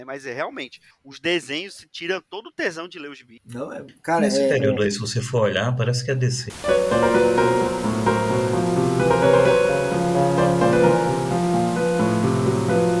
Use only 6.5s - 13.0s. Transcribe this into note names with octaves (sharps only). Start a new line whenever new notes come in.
D5
F#3 B4 C#5
A#2 C5 D5
A#4 C5
F#3 B4
B2 A#4 C5
F#3
A2
F#3 A#4 C5
B2
F3
C3
E3 B4
A#4 C5
C3 B4 C#5
A#4 C5
F#3 B4 C#5
C#3
F3
C#3
F3 C5 D5
A#2 C5 D5
B4
E3 A#4
C3
F3
A#2
F3 B4
A2
C3
F#3
F3 B4